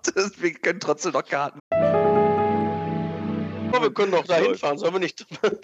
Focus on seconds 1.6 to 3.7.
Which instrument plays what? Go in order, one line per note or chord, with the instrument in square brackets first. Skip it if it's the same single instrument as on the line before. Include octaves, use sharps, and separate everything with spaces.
[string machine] G2 E3 A3 [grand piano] E5
[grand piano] D5
G#4
G#4
G#4
G#4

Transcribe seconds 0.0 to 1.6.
Wir können trotzdem noch Karten.